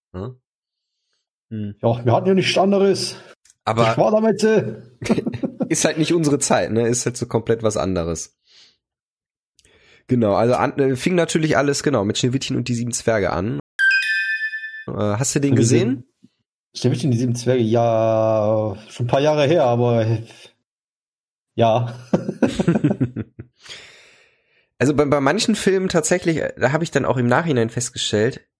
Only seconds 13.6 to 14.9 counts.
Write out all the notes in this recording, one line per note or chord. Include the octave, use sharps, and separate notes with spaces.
G6
D#7
A6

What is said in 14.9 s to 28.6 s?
Äh, hast du den Und die gesehen? Schneewittchen, die sieben Zwerge, ja, schon ein paar Jahre her, aber ja. Also bei, bei manchen Filmen tatsächlich, äh, da habe ich dann auch im Nachhinein festgestellt,